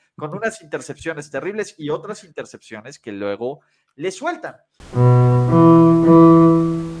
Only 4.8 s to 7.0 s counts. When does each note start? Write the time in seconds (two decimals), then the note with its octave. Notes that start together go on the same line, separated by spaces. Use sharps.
4.95 B2
5.49 E3
6.04 E3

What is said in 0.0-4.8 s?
Con unas intercepciones terribles y otras intercepciones que luego le sueltan.